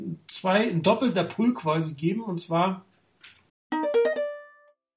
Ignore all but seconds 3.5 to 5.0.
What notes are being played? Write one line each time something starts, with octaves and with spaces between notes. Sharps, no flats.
D#4
D5
A#4
D#5
D5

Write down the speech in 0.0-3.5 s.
zwei, ein doppelter Pull quasi geben, und zwar